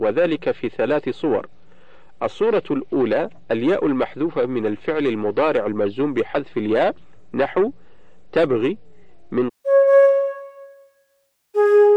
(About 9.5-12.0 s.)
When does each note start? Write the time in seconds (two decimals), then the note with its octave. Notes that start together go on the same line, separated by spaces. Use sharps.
9.65 C#5
9.86 C#5
11.55 G#4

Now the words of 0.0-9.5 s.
وذلك في ثلاث صور. الصورة الأولى الياء المحذوفة من الفعل المضارع المجزوم بحذف الياء نحو تبغي من